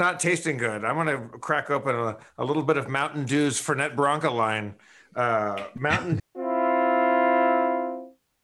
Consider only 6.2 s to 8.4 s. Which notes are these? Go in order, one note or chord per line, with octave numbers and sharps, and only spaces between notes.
C4 E4 F4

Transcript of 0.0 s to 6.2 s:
not tasting good, I'm going to crack open a, a little bit of Mountain Dew's Fernet Branca line. Uh, Mountain